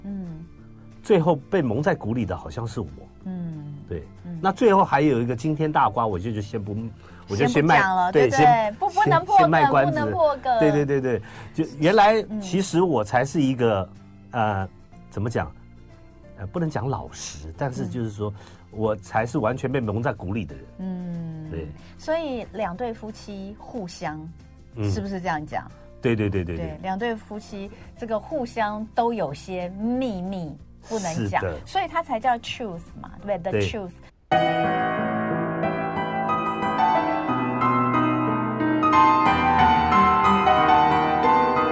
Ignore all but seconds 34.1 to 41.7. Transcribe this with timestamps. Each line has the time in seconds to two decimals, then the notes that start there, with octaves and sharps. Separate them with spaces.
34.31 E3 D#5 F#5
34.64 A1
34.98 A2
35.31 E3
35.63 A1 E5 G5
35.96 A1 G5 B5
36.28 E3 B5 D#6
36.46 B5 D#6
36.62 A1 G5 B5
36.78 F#5 A5
36.95 D#4 E5 G5
37.28 B2 B5 D#6
37.61 B2 C6 E6
37.93 D#4 B5 D#6
38.27 A3
38.60 D#4
38.83 D#6
38.93 D#4 A5 C6
39.25 E2 G5 B5
39.58 D#2 F#5 A5
39.91 G3 C6 E6
40.24 G3 B5 D#6
40.46 D#5 F#5
40.57 D#3
40.68 F#5 A5
40.91 D#3 G5 B5
41.23 B3 A5 C6
41.56 D#3 B5 D#6